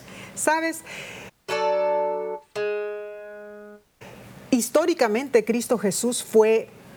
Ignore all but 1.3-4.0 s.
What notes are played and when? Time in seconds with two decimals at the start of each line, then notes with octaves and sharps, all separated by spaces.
1.49 F#3 D4 A4 D5
2.56 G#3